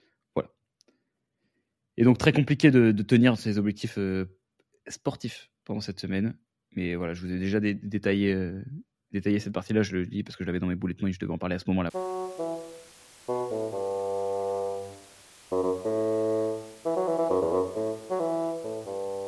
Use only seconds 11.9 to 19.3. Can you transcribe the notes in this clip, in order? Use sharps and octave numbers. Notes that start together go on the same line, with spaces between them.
F#3
E3
B2
A2
G2
F#2
F#2
A2
E3
F#3
E3
E3
F#2
E2
F#2
A2
F#3
E3
A2
G2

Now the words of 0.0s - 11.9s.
Voilà. Et donc très compliqué de, tenir ces objectifs sportifs pendant cette semaine. Mais voilà, je vous ai déjà détaillé, détaillé cette partie-là, je le dis parce que je l'avais dans mes bullet points et je devais en parler à ce moment-là.